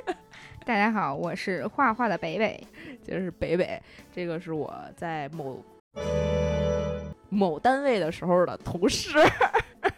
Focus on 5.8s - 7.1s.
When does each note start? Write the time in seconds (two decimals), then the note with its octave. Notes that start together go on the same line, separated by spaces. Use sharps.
5.96 D#2 G3 G#3 A4 B4 D5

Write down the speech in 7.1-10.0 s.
某单位的时候的同事。